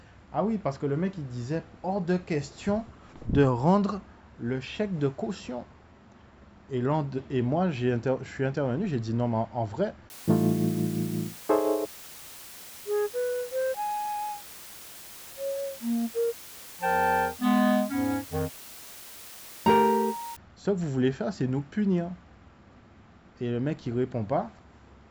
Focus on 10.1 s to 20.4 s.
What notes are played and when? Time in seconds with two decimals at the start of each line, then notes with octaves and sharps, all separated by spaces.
10.28 A2 E3 G3 A3 D#4 F4
11.49 D#4 G#4 A4 C5 C#5 E5
12.87 G#4
13.14 B4
13.52 C5
13.76 G#5
15.37 C#5
15.81 A#3
16.14 A#4
16.82 E2 F3 A#4 G5 A5
17.41 G#3 B3
17.90 E2 G#2 B3 C#4
18.32 F2 D#3
19.66 A3 G4 A#4 A#5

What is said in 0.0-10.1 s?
Ah oui, parce que le mec, il disait hors de question de rendre le chèque de caution. Et, et moi, je suis intervenu, j'ai dit non, mais en, vrai,